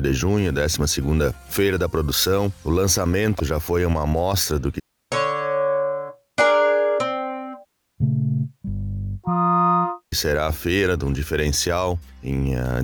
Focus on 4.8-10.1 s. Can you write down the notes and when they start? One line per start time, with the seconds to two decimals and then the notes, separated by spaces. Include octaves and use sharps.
5.12 D3 C#5
6.38 D4 G#4 A#4
7.00 C4
8.00 A#2 C#3 A3
8.64 G1 G3
9.27 F3 F4 A#5 D#6